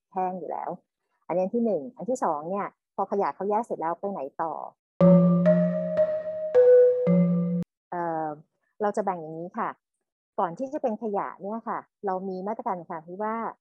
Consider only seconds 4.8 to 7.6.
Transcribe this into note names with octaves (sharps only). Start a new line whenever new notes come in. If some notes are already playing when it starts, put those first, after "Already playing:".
F3
D#5
D#5
B4
F3